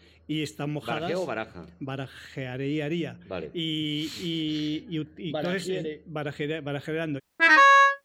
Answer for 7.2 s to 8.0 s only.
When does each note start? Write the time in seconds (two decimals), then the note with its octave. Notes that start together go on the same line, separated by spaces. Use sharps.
7.41 E4
7.49 D#4
7.57 C#5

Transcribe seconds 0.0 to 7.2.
y están mojadas. ¿Barajeo o baraja? Barajearía. Vale. Y, y, y, y entonces eh, barajere- barajeando.